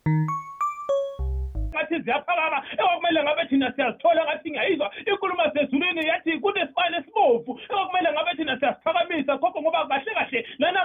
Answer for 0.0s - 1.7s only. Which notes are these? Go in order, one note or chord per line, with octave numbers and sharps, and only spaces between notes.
D#3
C#6
D6
C#5
C2
G#1